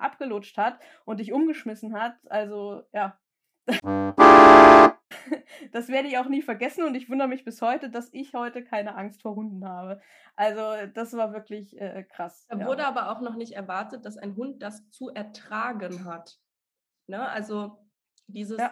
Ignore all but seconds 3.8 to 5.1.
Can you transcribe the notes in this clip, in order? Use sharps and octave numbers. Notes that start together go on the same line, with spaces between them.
G2
A3 D4 E4 F4 G4 G#4